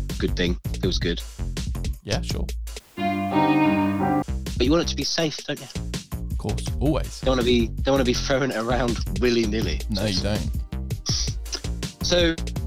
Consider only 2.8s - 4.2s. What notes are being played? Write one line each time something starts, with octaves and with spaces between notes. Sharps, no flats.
G2 F4
D3 G3 C4 D#4 G4
G2
D3 G3 C4 G4